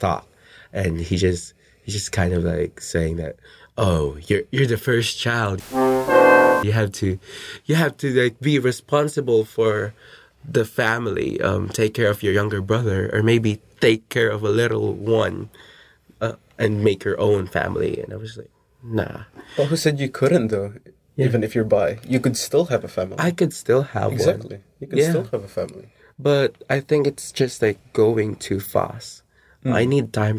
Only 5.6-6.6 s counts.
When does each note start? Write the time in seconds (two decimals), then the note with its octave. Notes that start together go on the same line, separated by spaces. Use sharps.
5.72 C3
6.07 A1 B2 D4 C5